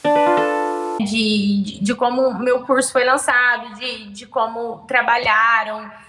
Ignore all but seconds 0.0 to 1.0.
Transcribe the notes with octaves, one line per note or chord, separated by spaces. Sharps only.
D4
B4
F4
A4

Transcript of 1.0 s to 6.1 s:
De, de, de como meu curso foi lançado, de, de como trabalharam